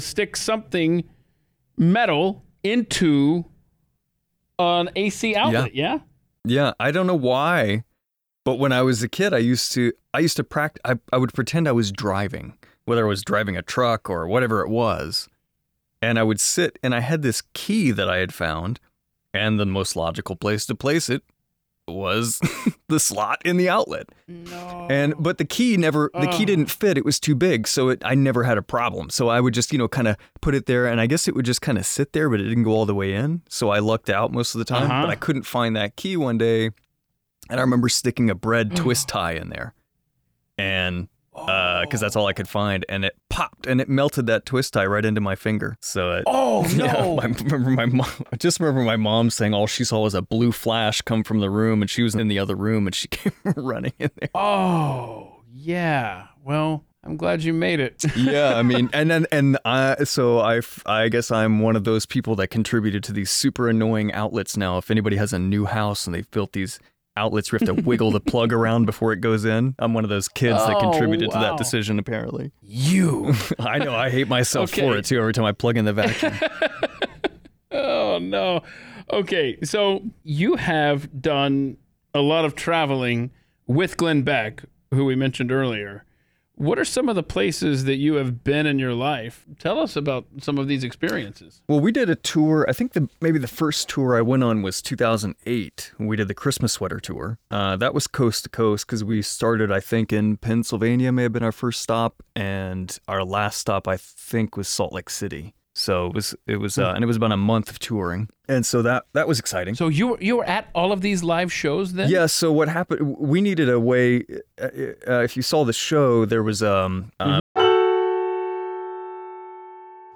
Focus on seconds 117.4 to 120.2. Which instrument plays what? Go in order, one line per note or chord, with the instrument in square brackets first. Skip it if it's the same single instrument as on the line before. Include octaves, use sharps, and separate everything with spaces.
[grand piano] F#4 A4 G5 E6 F#7